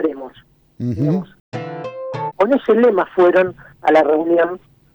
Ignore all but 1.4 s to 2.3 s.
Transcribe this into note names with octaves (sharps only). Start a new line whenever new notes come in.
D3 E3 F4
C5
D#3 A4 C#5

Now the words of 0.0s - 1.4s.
haremos. digamos.